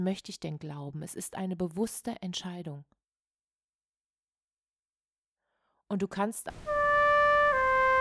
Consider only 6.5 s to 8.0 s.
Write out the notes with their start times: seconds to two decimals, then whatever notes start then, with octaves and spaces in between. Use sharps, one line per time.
6.68 D5
7.53 C5